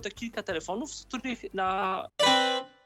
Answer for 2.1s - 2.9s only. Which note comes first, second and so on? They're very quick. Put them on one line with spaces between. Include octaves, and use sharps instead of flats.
D5 B4 C4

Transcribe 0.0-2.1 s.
te kilka telefonów, z których na,